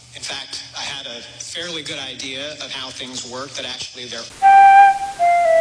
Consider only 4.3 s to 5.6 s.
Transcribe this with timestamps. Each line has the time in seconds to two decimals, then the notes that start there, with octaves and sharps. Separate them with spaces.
4.42 G5
5.20 F5
5.45 E5